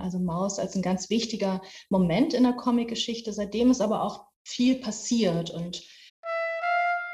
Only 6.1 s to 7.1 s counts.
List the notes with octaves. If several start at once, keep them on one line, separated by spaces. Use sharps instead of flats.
E5
F5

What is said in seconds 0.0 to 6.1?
Also Maus als ein ganz wichtiger Moment in der Comicgeschichte. Seitdem ist aber auch viel passiert und